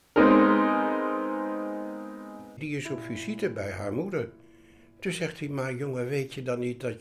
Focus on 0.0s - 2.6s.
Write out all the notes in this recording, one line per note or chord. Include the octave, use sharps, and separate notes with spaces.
G#3 B3 C4 D#4 G#4 A#4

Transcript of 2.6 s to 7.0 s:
die is op visite bij haar moeder. Toen zegt hij: Maar jongen, weet je dan niet dat